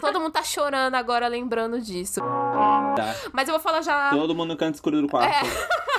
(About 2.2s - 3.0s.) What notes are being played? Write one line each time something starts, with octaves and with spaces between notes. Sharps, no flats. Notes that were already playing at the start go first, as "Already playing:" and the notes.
Already playing: B2 F#3 C#4
G#3 C#4 G#4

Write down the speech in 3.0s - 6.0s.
Tá. Mas eu vou falar já. Todo mundo no canto escuro do quarto. É.